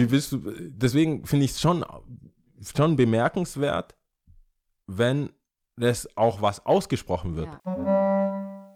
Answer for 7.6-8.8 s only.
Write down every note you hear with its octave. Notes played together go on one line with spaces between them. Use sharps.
F#3
F2
G3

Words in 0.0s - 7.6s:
Wie willst du, deswegen finde ich es schon, schon bemerkenswert, wenn es auch was ausgesprochen wird, Ja.